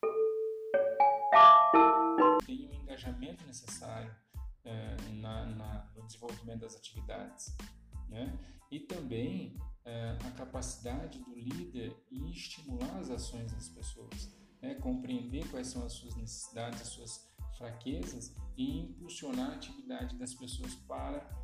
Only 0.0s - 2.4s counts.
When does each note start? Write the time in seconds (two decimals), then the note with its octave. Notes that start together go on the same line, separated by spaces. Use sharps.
0.03 A4
0.74 C#5
1.00 G#5
1.32 E5 F5 A5 D6
1.74 E4 A#4 A5 E6
2.18 D#4 B4 C6